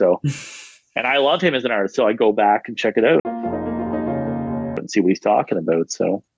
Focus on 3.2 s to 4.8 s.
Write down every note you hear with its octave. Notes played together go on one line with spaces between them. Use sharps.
A#3 F4
F1 F4
D#4
A#3
F4
D#2
D#4
C#3 F4
A#3
D#2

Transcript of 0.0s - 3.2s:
So, and I love him as an artist, so I go back and check it out